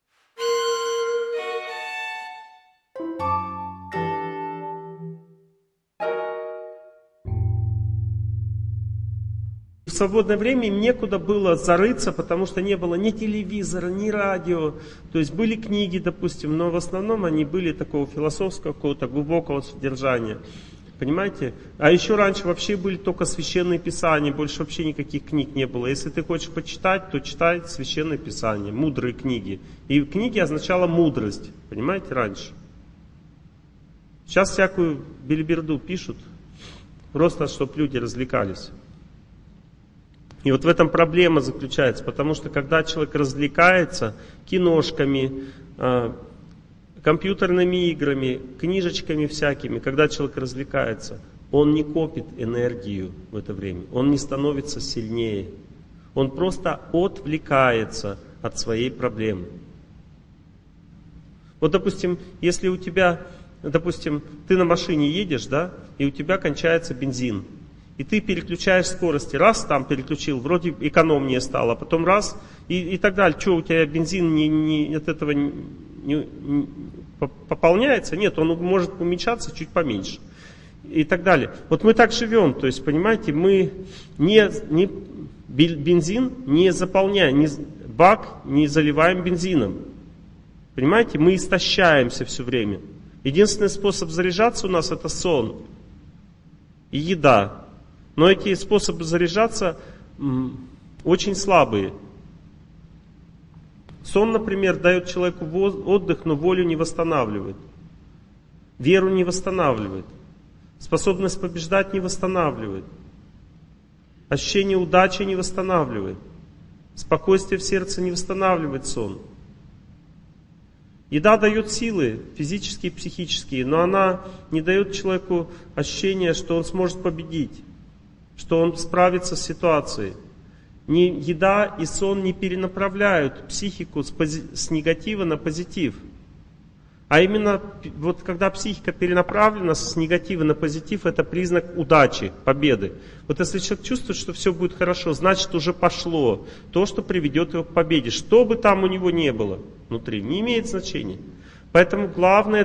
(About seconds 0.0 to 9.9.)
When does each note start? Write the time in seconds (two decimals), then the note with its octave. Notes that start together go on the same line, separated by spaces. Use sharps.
0.38 A#4 C6 F#6
1.33 F#4 D#5
1.65 F#5 A5
2.96 E4 C5 B5
3.19 F#2 A5 C#6 D6
3.92 E3 D4 G4 A4 A#6
6.00 F#4 A#4 D#5 G#5
7.25 G#1 F2 A2